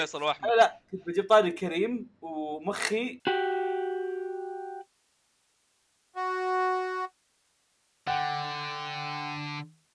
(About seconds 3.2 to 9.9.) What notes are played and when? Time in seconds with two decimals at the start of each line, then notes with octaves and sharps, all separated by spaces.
3.27 F#4 G4
6.16 F#4
8.07 D3 F#5 G5